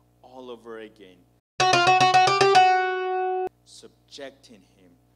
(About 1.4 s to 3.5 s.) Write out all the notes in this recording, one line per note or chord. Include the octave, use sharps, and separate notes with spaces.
F#4
F4
F#4
F#4
F#4
G4
G4
F#4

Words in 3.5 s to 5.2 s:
subjecting him